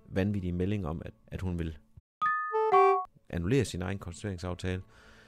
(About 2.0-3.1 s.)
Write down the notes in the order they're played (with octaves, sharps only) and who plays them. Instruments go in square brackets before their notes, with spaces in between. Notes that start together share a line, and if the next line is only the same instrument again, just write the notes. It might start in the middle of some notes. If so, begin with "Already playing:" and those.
[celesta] D#6 A6
[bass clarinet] A4
[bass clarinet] G4 [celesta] F#5 C#6